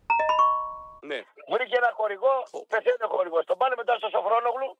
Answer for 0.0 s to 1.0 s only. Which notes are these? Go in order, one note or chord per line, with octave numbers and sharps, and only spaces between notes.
A#5
D#5
B5
C#6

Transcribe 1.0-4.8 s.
Ναι, Βρήκε ένα χορηγό, πεθαίνει ο χορηγό. Τον πάνε μετά στο Σοφρόνογλου.